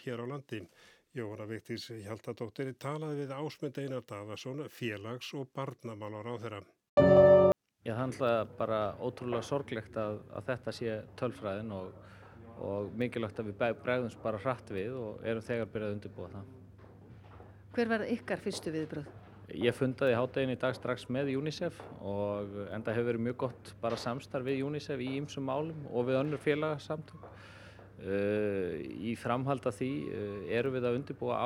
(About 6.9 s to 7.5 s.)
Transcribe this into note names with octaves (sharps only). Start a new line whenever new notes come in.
F#2 C#3 F#3 D5
D5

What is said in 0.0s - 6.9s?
hér á landi. Jóhanna Viktis Hjaltadóttir talaði við ásmund Einar Dafarsson félags- og barnamálar á þeirra.